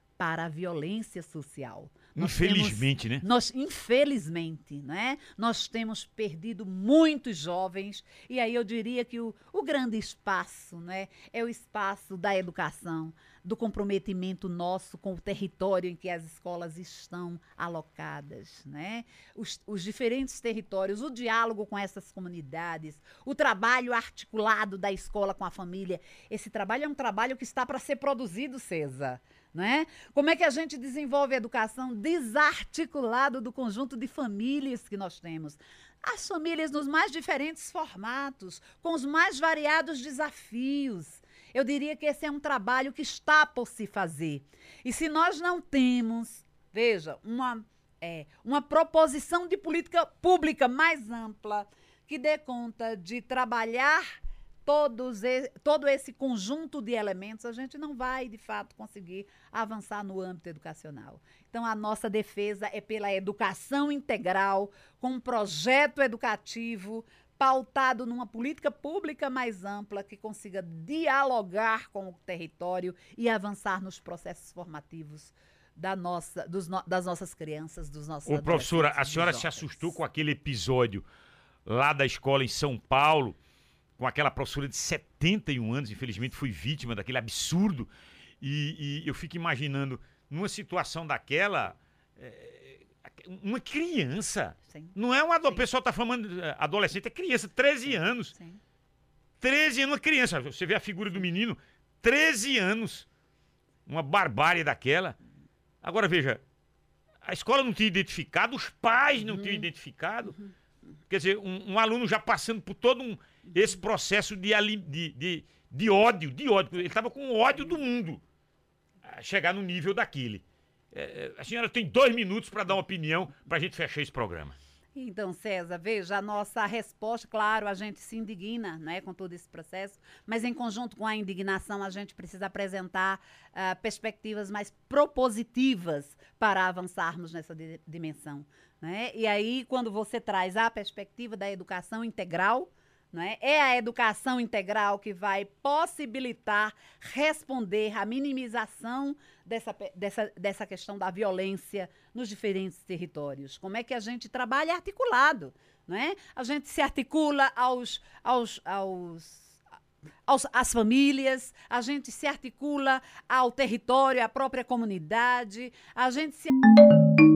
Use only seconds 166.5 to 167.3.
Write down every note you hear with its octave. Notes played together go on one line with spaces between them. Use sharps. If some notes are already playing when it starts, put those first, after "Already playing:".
Already playing: C4
A3
D5
D#3
D#4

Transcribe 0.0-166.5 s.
para a violência social. Nós Infelizmente, temos- né? Nós, infelizmente, né? Nós temos perdido muitos jovens e aí eu diria que o, o grande espaço, né? É o espaço da educação, do comprometimento nosso com o território em que as escolas estão alocadas, né? Os, os diferentes territórios, o diálogo com essas comunidades, o trabalho articulado da escola com a família. Esse trabalho é um trabalho que está para ser produzido, César. Né? Como é que a gente desenvolve a educação desarticulado do conjunto de famílias que nós temos? As famílias nos mais diferentes formatos, com os mais variados desafios. Eu diria que esse é um trabalho que está por se fazer. E se nós não temos, veja, uma, é, uma proposição de política pública mais ampla que dê conta de trabalhar todos e- todo esse conjunto de elementos, a gente não vai, de fato, conseguir avançar no âmbito educacional. Então, a nossa defesa é pela educação integral, com um projeto educativo pautado numa política pública mais ampla que consiga dialogar com o território e avançar nos processos formativos da nossa, dos no- das nossas crianças, dos nossos Ô, professora, a senhora se assustou com aquele episódio lá da escola em São Paulo, com aquela professora de 71 anos, infelizmente fui vítima daquele absurdo. E, e eu fico imaginando, numa situação daquela, é, uma criança. Sim. Não é uma. O pessoal tá falando é, adolescente, é criança, 13 anos. Sim. 13 anos, uma criança. Você vê a figura do menino, 13 anos. Uma barbárie daquela. Agora veja, a escola não tinha identificado, os pais não tinham identificado. Quer dizer, um, um aluno já passando por todo um, esse processo de, de, de, de ódio, de ódio. Ele estava com ódio do mundo. a Chegar no nível daquele. É, é, a senhora tem dois minutos para dar uma opinião para a gente fechar esse programa. Então, César, veja, a nossa resposta, claro, a gente se indigna né, com todo esse processo, mas em conjunto com a indignação, a gente precisa apresentar ah, perspectivas mais propositivas para avançarmos nessa di- dimensão. Né? E aí, quando você traz a perspectiva da educação integral, não é? a educação integral que vai possibilitar responder à minimização dessa, dessa, dessa questão da violência nos diferentes territórios. Como é que a gente trabalha articulado, não é? A gente se articula aos, aos, aos aos, às famílias, a gente se articula ao território, à própria comunidade, a gente se